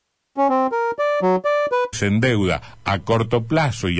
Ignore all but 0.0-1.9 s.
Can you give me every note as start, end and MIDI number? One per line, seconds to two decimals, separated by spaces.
0.37 0.48 61
0.49 0.67 60
0.72 0.91 70
0.99 1.20 74
1.22 1.36 54
1.45 1.66 74
1.72 1.84 71